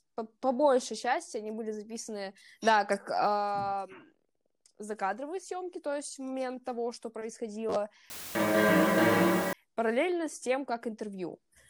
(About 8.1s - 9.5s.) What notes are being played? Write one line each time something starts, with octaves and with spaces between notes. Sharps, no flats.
A2
G#2
G#2
F#2
G#2
A2
F#2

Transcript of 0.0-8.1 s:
по, по большей части они были записаны, да, как э, закадровые съемки, то есть момент того, что происходило,